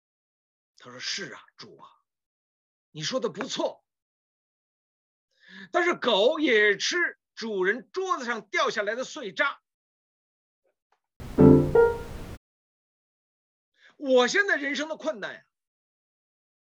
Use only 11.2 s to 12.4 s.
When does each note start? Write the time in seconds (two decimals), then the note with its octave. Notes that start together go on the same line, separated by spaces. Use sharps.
11.38 F2 D3 G3 A4
11.75 A#4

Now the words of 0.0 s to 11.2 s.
他说是啊主啊你说的不错。但是狗也吃主人桌子上掉下来的碎渣。